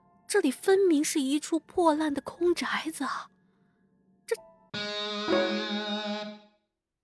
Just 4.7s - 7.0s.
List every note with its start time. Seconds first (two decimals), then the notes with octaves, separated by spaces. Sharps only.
4.74 G#3
5.28 E4 F#4 C#5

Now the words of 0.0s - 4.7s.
这里分明是一处破烂的空宅子，这